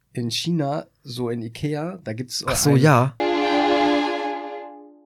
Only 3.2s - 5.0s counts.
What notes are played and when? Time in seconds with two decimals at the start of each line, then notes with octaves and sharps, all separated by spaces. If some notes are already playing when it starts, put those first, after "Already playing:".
Already playing: D4 F4 G#4
3.42 G5
3.71 G#5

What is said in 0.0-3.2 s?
in China, so in Ikea, da gibt's Ach so, ein, ja.